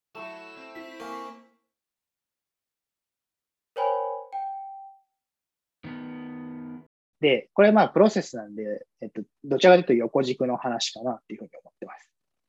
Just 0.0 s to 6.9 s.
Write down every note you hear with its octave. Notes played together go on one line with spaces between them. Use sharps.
F#3 A3 E4 A4 E7
C4
E4 B6
A#3 G#5 C#6
A#4 C5 C#5 G5 G#5 B5
G5
D#3 B3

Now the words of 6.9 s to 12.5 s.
で、これまあプロセスなんで、えっと、どちらかというと横軸の話かなっていうふうに思ってます。